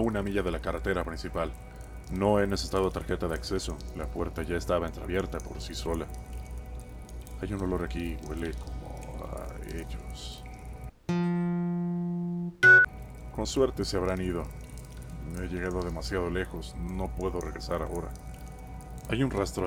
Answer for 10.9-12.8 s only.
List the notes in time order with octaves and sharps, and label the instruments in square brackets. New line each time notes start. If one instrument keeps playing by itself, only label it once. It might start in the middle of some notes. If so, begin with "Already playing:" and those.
[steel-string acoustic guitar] F3
[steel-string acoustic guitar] B2 F#4 C#5 [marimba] F#6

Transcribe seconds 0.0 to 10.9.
una milla de la carretera principal. No he necesitado tarjeta de acceso. La puerta ya estaba entreabierta por sí sola. Hay un olor aquí, huele como a ellos.